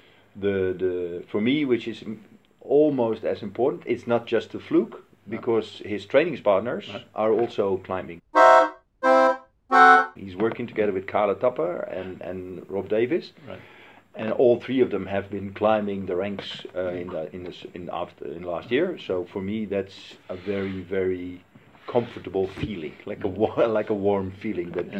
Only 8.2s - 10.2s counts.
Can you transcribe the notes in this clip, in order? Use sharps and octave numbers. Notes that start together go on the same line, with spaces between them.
D#4 F#4 C5 E5
C4 E4 C5
C4 F#4 A4 C5 F#5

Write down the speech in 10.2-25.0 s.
He's working together with Kaarle Tapper and and Rob Davis, Right. and all three of them have been climbing the ranks uh, in the in this in after in last year. So for me, that's a very very comfortable feeling, like a wa- like a warm feeling that Yeah.